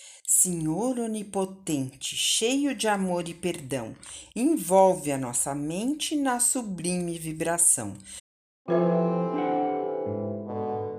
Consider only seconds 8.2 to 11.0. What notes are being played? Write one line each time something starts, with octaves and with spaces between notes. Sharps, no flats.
A2 C3 E3 F3 C4 F4 B4 E5
D4 G4 F#5
G#2
B2 D3